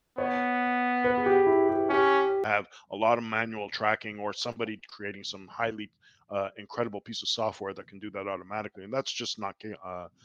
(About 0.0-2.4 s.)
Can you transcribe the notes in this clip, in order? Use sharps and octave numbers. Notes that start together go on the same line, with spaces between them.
B3 C#5
B4
G#4
G4
E4
G4
C#4 G4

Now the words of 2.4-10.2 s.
have a lot of manual tracking or somebody creating some highly uh, incredible piece of software that can do that automatically, and that's just not. Uh,